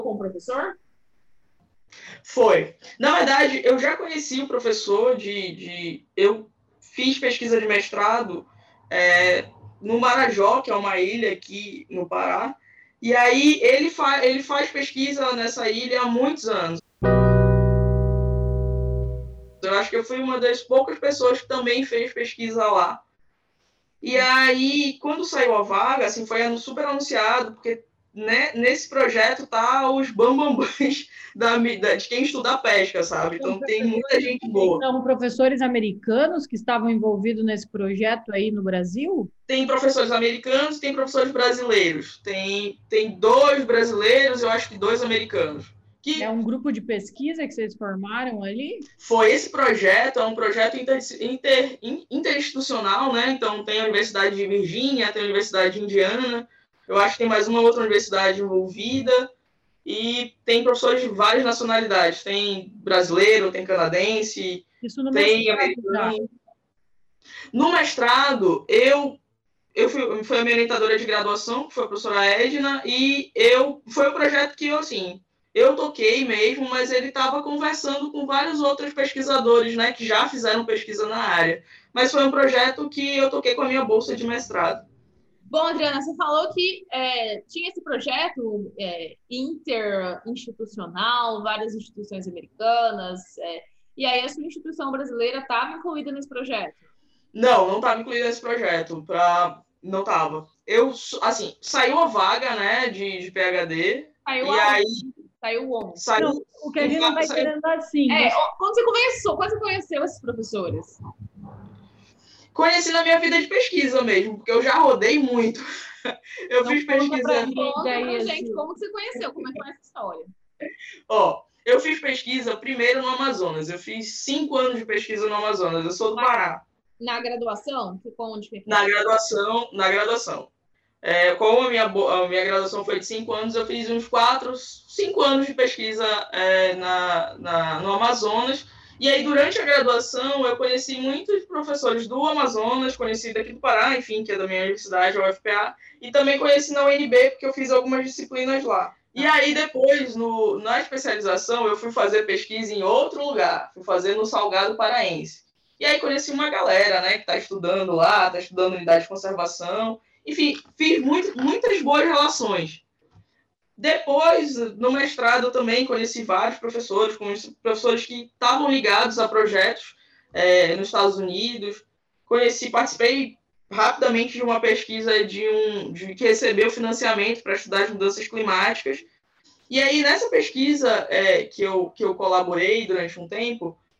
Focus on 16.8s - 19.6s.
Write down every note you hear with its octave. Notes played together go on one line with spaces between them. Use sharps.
B1 B2 G4 B4 D#5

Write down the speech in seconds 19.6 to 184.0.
Eu acho que eu fui uma das poucas pessoas que também fez pesquisa lá. E aí, quando saiu a vaga, assim, foi super anunciado, porque né, nesse projeto tá os bambambãs da, da, de quem estuda pesca, sabe? Então tem muita gente boa. São professores americanos que estavam envolvidos nesse projeto aí no Brasil? Tem professores americanos tem professores brasileiros. Tem, tem dois brasileiros, eu acho que dois americanos. Que É um grupo de pesquisa que vocês formaram ali? foi esse projeto, é um projeto inter, inter- in- interinstitucional, né? Então tem a Universidade de Virgínia, tem a Universidade de Indiana, eu acho que tem mais uma outra universidade envolvida, e tem professores de várias nacionalidades. Tem brasileiro, tem canadense, tem mestrado, americano. No mestrado, eu, eu fui, foi a minha orientadora de graduação, que foi a professora Edna, e eu foi um projeto que eu, assim, eu toquei mesmo, mas ele estava conversando com vários outros pesquisadores, né, que já fizeram pesquisa na área. Mas foi um projeto que eu toquei com a minha bolsa de mestrado. Bom, Adriana, você falou que é, tinha esse projeto é, interinstitucional, várias instituições americanas, é, e aí a sua instituição brasileira estava incluída nesse projeto. Não, não estava incluído nesse projeto, pra... não estava. Eu, assim, saiu a vaga, né, de, de PhD, Saiu e aonde? aí Saiu onde? saiu... Não, o que a gente não vai Saiu- querendo assim. É, ó, quando você começou, quando você conheceu esses professores? Conheci na minha vida de pesquisa mesmo, porque eu já rodei muito. Eu Então fiz pesquisa. gente como você conheceu, como é que foi essa história. Ó, eu fiz pesquisa primeiro no Amazonas. Eu fiz cinco anos de pesquisa no Amazonas. Eu sou do Pará. Na graduação? Ficou onde? Na graduação, na graduação. É, como a minha, a minha graduação foi de cinco anos, eu fiz uns quatro, cinco anos de pesquisa é, na, na, no Amazonas. E aí, durante a graduação, eu conheci muitos professores do Amazonas, conheci daqui do Pará, enfim, que é da minha universidade, a UFPA, e também conheci na UNB, porque eu fiz algumas disciplinas lá. E aí, depois, no, na especialização, eu fui fazer pesquisa em outro lugar, fui fazer no Salgado Paraense. E aí conheci uma galera, né, que está estudando lá, está estudando unidade de conservação. Enfim, fiz muito, muitas boas relações. Depois, no mestrado, eu também conheci vários professores, conheci professores que estavam ligados a projetos eh, nos Estados Unidos. Conheci, participei rapidamente de uma pesquisa de um de, que recebeu financiamento para estudar as mudanças climáticas. E aí, nessa pesquisa eh, que, eu, que eu colaborei durante um tempo,